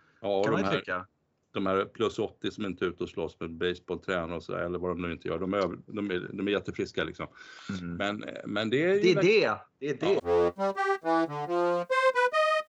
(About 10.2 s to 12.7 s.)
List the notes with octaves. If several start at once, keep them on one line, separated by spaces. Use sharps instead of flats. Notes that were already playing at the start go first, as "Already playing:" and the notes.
F2
G3
G4
E3
D3
F3
C5
B4
D#5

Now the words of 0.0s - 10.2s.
Ja, kan man ju tycka de här plus 80 som inte är ute och slåss med baseballtränare och sådär eller vad de nu inte gör. De är, de är, de är jättefriska liksom. Mm. Men, men det är Det är det! Det är det!